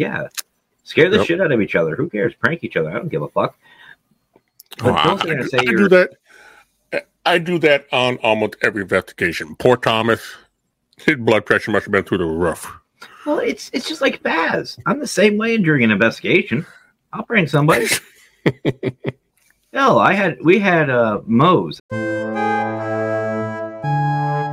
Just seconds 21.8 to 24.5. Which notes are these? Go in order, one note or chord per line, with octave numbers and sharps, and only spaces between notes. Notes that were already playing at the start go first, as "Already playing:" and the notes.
A2 C5
G#4 G5
E4
D3 G#5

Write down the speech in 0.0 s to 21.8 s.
Yeah. Scare the Yep. shit out of each other. Who cares? Prank each other. I don't give a fuck. But Oh, don't I, say I do that. I do that on almost every investigation. Poor Thomas, his blood pressure must have been through the roof. well, it's it's just like Baz. I'm the same way during an investigation. I'll bring somebody. Hell, I had we had uh Moe's.